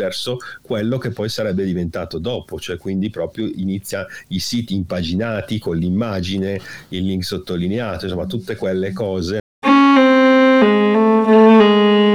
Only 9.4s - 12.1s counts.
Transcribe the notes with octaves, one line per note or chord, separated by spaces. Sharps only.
C#4
C4
G#3
A3
A3
G#3